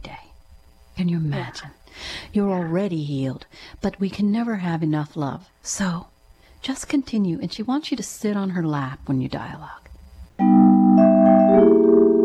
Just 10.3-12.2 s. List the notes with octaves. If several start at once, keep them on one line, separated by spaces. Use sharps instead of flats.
G3 B3 D#4 G5
E5
G5
E5
G4
A#3 E4 G#4
G#4
G4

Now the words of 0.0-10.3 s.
day. Can you imagine? You're already healed, but we can never have enough love. So, just continue. And she wants you to sit on her lap when you dialogue.